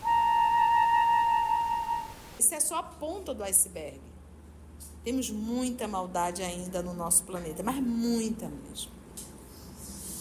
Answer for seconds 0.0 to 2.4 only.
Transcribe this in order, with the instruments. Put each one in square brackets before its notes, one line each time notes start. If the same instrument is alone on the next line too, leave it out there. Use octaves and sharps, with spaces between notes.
[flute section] A5 A#5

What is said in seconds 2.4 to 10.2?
Isso é só a ponta do iceberg. Temos muita maldade ainda no nosso planeta, mas muita mesmo.